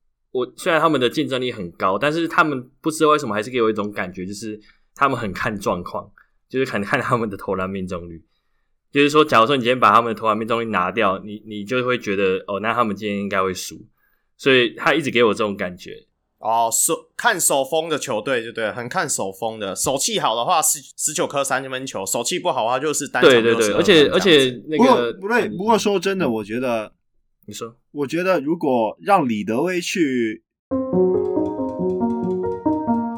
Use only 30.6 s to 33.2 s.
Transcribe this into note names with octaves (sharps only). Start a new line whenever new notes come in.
C4
F#3
G#4
D#4
C4
F#3
A#3
F#3
A#4
D#4
A#3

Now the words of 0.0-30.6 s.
我虽然他们的竞争力很高，但是他们不知道为什么还是给我一种感觉，就是。他们很看状况，就是很看他们的投篮命中率。就是说，假如说你今天把他们的投篮命中率拿掉，你你就会觉得哦，那他们今天应该会输。所以他一直给我这种感觉。哦，手看手风的球队，就对，很看手风的。手气好的话，十十九颗三分球；手气不好的话，就是单场对对对。而且而且那个不对，不过说真的，我觉得你说，我觉得如果让李德威去